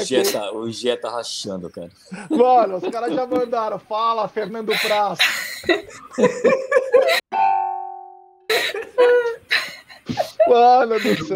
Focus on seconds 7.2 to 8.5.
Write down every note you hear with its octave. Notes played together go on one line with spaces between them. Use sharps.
F#4 G5 A5